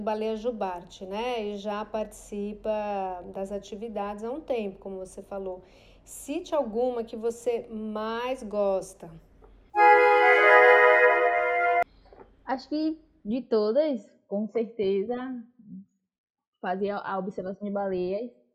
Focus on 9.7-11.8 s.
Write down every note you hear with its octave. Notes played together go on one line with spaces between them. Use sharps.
F4 G#4 B4 G#5
G#5
F#5
D5
D#5
F4 B4 F5
D#5
F5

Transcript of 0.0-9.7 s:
Baleia Jubarte, né? E já participa das atividades há um tempo, como você falou. Cite alguma que você mais gosta.